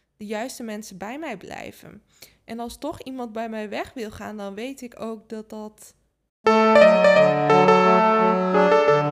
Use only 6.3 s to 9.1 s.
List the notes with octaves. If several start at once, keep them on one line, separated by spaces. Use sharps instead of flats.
A3 A4
D5
F#3 D#5
D5
D3 D#5
F#3 A4
A4
A3
F#3
D4 G#4
A4
D3 A4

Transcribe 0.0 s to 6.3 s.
de juiste mensen bij mij blijven. En als toch iemand bij mij weg wil gaan, dan weet ik ook dat dat,